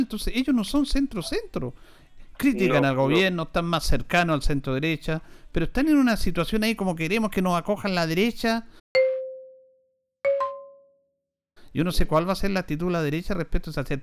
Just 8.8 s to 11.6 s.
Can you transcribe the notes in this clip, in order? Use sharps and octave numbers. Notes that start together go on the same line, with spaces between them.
C5
C#5
C6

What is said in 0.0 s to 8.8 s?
Entonces ellos no son centro-centro. Critican al gobierno, están más cercanos al centro-derecha, pero están en una situación ahí como queremos que nos acojan la derecha.